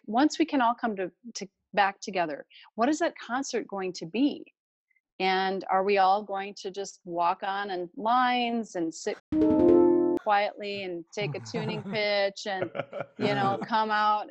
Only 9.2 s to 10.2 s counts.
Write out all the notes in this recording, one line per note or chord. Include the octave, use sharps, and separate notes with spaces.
D#4
A4
C4
F4
A4